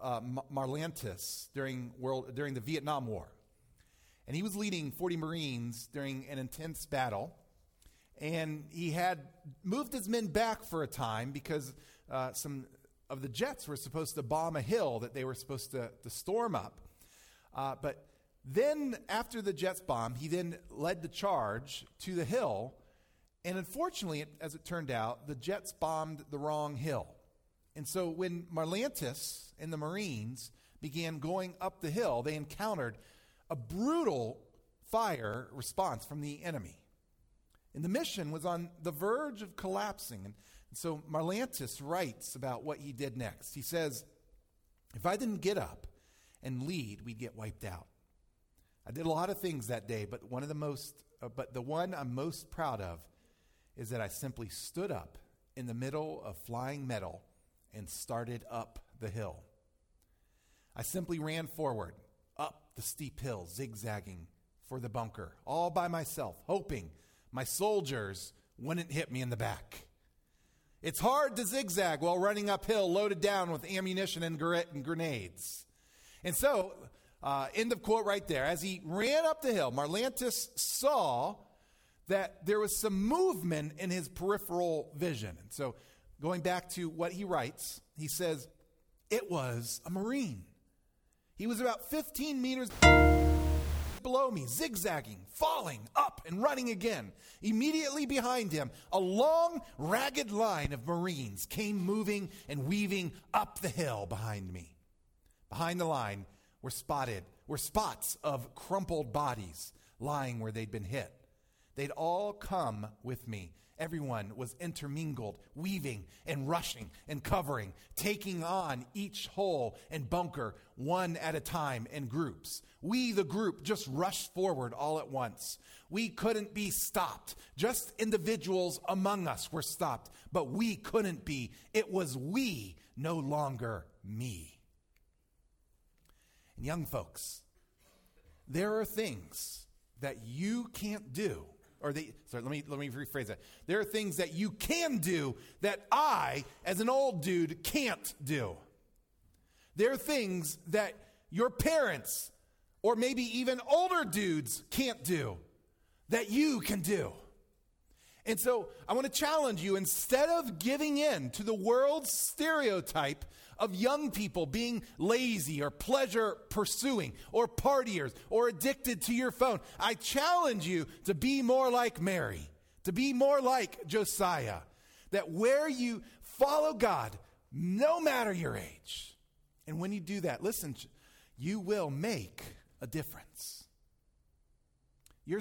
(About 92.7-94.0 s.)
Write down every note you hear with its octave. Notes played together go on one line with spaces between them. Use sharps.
D#1 D2 D#4 F4 A#4 F5 B5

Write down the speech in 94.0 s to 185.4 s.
below me, zigzagging, falling, up, and running again. Immediately behind him, a long, ragged line of Marines came moving and weaving up the hill behind me. Behind the line were spotted were spots of crumpled bodies lying where they'd been hit. They'd all come with me. Everyone was intermingled, weaving and rushing and covering, taking on each hole and bunker one at a time in groups. We, the group, just rushed forward all at once. We couldn't be stopped. Just individuals among us were stopped, but we couldn't be. It was we, no longer me. And young folks, there are things that you can't do or they, sorry, let me let me rephrase that. There are things that you can do that I, as an old dude, can't do. There are things that your parents or maybe even older dudes can't do that you can do. And so I want to challenge you instead of giving in to the world's stereotype of young people being lazy or pleasure pursuing or partiers or addicted to your phone, I challenge you to be more like Mary, to be more like Josiah. That where you follow God, no matter your age, and when you do that, listen, you will make a difference. Your